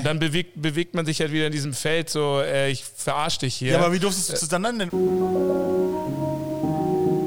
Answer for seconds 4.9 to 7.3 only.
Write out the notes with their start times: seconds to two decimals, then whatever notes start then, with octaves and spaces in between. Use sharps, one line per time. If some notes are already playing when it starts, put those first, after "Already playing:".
4.93 F#3
5.07 F#3
5.21 F#4
5.35 C#4
5.49 C#4
5.64 F#3
5.78 D#4
5.92 D#4
6.06 C#3
6.20 D#4
6.35 D#4
6.49 D#4
6.63 D#3
6.78 F#3
6.92 F#3
7.06 D#3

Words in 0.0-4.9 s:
Und dann bewegt, bewegt man sich halt wieder in diesem Feld so, äh, ich verarsche dich hier. Ja, aber wie durftest du es dann nennen?